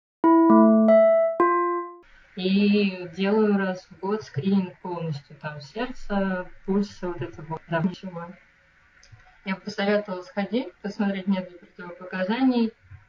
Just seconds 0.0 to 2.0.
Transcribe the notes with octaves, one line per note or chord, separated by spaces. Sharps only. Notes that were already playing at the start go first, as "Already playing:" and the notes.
E4
A3
E5
F4